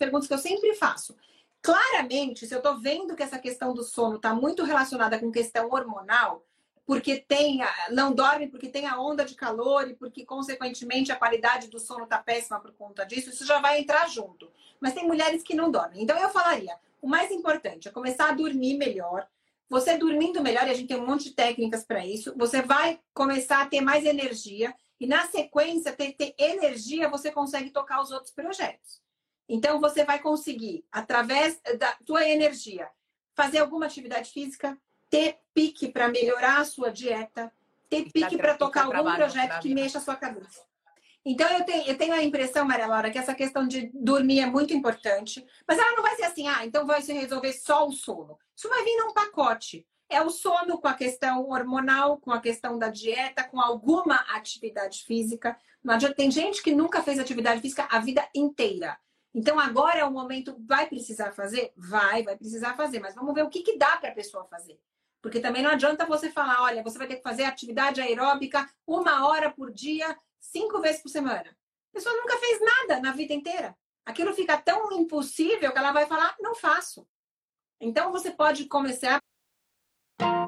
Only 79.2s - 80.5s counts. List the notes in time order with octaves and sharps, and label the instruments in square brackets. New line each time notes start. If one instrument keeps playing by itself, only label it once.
[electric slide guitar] F2 F5 A#5 [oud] A#3 F4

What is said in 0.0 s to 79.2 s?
perguntas que eu sempre faço. Claramente, se eu estou vendo que essa questão do sono está muito relacionada com questão hormonal, porque tem a, não dorme porque tem a onda de calor e porque consequentemente a qualidade do sono está péssima por conta disso, isso já vai entrar junto. Mas tem mulheres que não dormem. Então eu falaria, o mais importante é começar a dormir melhor. Você dormindo melhor, e a gente tem um monte de técnicas para isso, você vai começar a ter mais energia e na sequência ter, ter energia, você consegue tocar os outros projetos. Então, você vai conseguir, através da tua energia, fazer alguma atividade física, ter pique para melhorar a sua dieta, ter pique para tocar algum projeto que mexa a sua cabeça. Então, eu tenho, eu tenho a impressão, Maria Laura, que essa questão de dormir é muito importante, mas ela não vai ser assim, ah, então vai se resolver só o sono. Isso vai vir num pacote. É o sono com a questão hormonal, com a questão da dieta, com alguma atividade física. Não adianta, tem gente que nunca fez atividade física a vida inteira. Então agora é o momento, vai precisar fazer? Vai, vai precisar fazer, mas vamos ver o que, que dá para a pessoa fazer. Porque também não adianta você falar, olha, você vai ter que fazer atividade aeróbica uma hora por dia, cinco vezes por semana. A pessoa nunca fez nada na vida inteira. Aquilo fica tão impossível que ela vai falar, não faço. Então você pode começar,